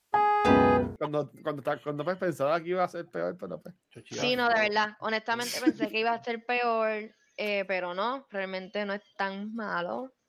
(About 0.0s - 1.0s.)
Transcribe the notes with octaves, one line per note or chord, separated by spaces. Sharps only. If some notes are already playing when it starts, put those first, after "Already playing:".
G#4 G#5
C#2 F#2 B2 G4 B4 A5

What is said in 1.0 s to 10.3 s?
Cuando, cuando, cuando pues, pensaba que iba a ser peor, pero pues. Sí, no, de verdad. Honestamente pensé que iba a ser peor, eh, pero no, realmente no es tan malo.